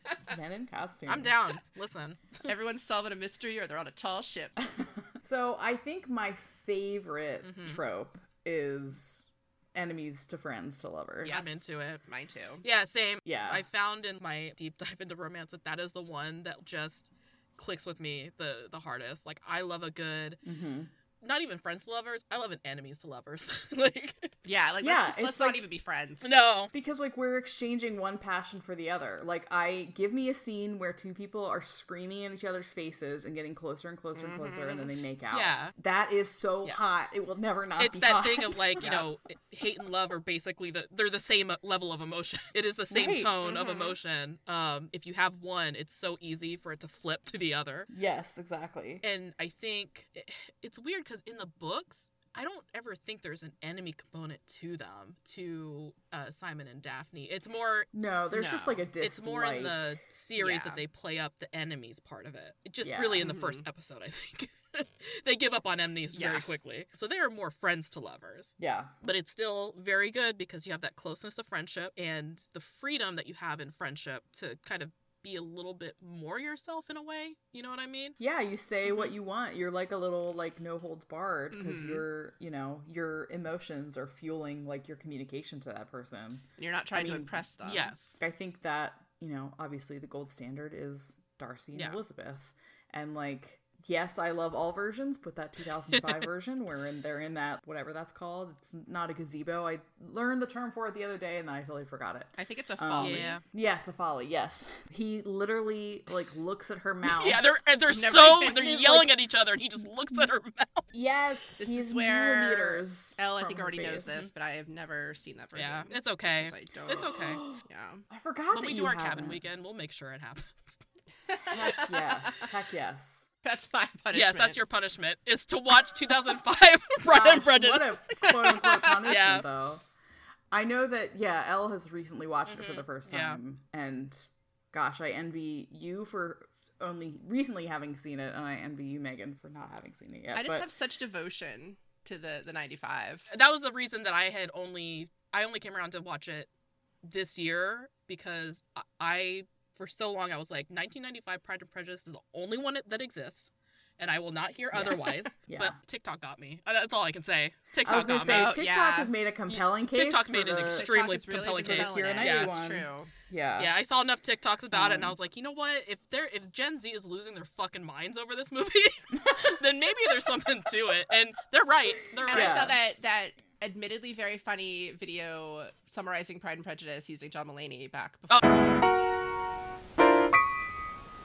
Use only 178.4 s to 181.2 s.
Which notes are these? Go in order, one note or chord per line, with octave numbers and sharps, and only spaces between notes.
D2 G2 G#3 B3 E4
F#4 A#4 F#5 A#5
D4 E4 F4 A#4 C5 D5
C#6 D#6 B6 D7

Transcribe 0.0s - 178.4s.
Men in costume. i'm down listen Everyone's solving a mystery or they're on a tall ship. So I think my favorite Mm-hmm. trope is, enemies to friends to lovers. I'm into it. Mine too. Yeah, same. Yeah. I found in my deep dive into romance that that is the one that just clicks with me the the hardest. Like I love a good Mm-hmm. Not even friends to lovers. I love an enemies to lovers. like Yeah, like Yeah, let's just, let's like- not even be friends. no. Because like we're exchanging one passion for the other. Like I give me a scene where two people are screaming in each other's faces and getting closer and closer and closer, and then they mm-hmm. make out. Yeah. that is so Yeah. hot. It will never not. It's be that hot. thing of like, you know, hate and love are basically the they're the same level of emotion. It is the same Right. tone of mm-hmm. emotion. Um if you have one, it's so easy for it to flip to the other. yes, exactly. And I think it- it's weird cuz in the books I don't ever think there's an enemy component to them, to uh, Simon and Daphne. It's more No, there's just like a dislike. it's more in the series Yeah. that they play up the enemies part of it. It just Yeah. really in the first episode, I think. they give up on enemies very quickly. So they are more friends to lovers. yeah. But it's still very good because you have that closeness of friendship and the freedom that you have in friendship to kind of be a little bit more yourself in a way. You know what I mean? Yeah, you say Mm-hmm. what you want. You're like a little like no holds barred because you're, you know, your emotions are fueling like your communication to that person. And you're not trying to mean, impress them. yes. I think that, you know, obviously the gold standard is Darcy and Yeah. Elizabeth. And like yes, I love all versions, but that 2005 version wherein they're in that whatever that's called, it's not a gazebo. I learned the term for it the other day and then I totally forgot it. I think it's a Um, folly. Yeah. Yes, a folly. Yes, he literally like looks at her mouth. Yeah, they're and they're so they're yelling like- at each other and he just looks at her mouth. Yes, This he's is where millimeters Elle, I think, her already knows this, but I have never seen that version. Yeah, it's okay. I don't. It's okay. Yeah. I forgot When that we you do our haven't. cabin weekend, we'll make sure it happens. Heck yes, heck yes. That's my punishment. Yes, that's your punishment. Is to watch 2005 Pride and Gosh, Prejudice. What a quote unquote punishment, Yeah. though. I know that, yeah, Elle has recently watched it for the first Mm-hmm. Yeah. time. And gosh, I envy you for only recently having seen it, and I envy you, Megan, for not having seen it yet. I just but have such devotion to the the 95. that was the reason that I had only I only came around to watch it this year because I- I for so long I was like 1995 Pride and Prejudice is the only one that exists and I will not hear otherwise. Yeah. But TikTok got me. Uh, That's all I can say. TikTok I was going to got say, me. TikTok yeah. has made a compelling case. TikTok's made an the- extreme- TikTok Extremely really compelling case. selling Keira Yeah. It's true. Yeah. Yeah, I saw enough TikToks about it, and I Um, was like, you know what? If they're if Gen Z is losing their fucking minds over this movie, then maybe there's something to it. And they're right. They're And right. I saw that that admittedly very funny video summarizing Pride and Prejudice using John Mulaney back oh, before.